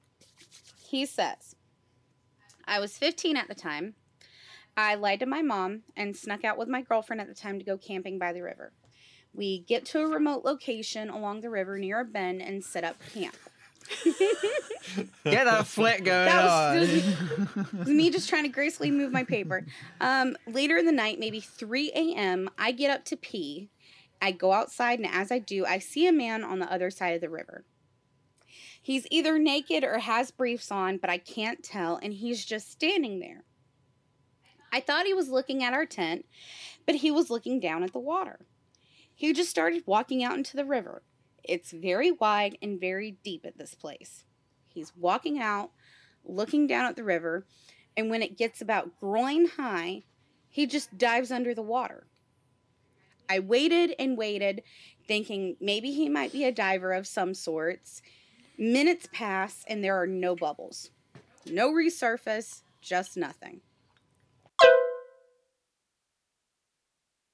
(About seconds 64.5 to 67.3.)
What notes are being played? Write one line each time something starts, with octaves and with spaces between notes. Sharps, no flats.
B4 C5 E5 C6